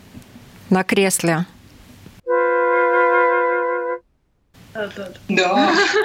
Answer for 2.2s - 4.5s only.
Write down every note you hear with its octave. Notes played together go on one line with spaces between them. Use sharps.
F4 B4 C5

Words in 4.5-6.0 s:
Да.